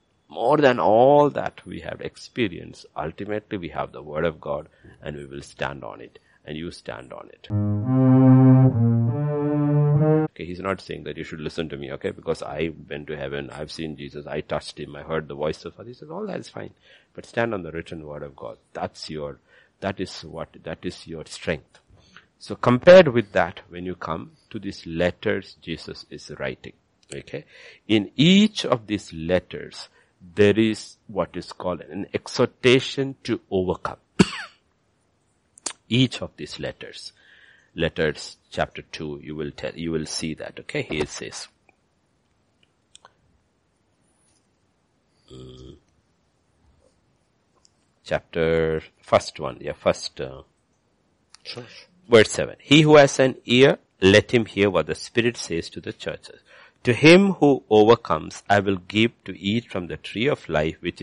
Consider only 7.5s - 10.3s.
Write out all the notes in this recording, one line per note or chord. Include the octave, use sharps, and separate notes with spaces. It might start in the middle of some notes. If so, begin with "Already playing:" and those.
Already playing: G#2
C3
A#2
D3
D#3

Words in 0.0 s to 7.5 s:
More than all that we have experienced, ultimately we have the word of God and we will stand on it and you stand on it.